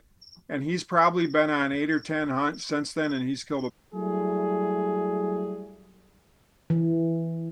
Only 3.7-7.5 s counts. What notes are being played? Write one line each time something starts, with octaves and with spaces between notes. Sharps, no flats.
F#3 G3 A3 E4 G#4
E3